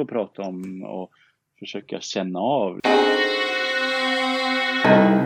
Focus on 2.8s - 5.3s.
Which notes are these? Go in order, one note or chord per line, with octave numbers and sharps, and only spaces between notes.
D3 C4 D#4 F#4 G#4
C2 D#4 A4 B4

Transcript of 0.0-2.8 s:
får prata om och försöka känna av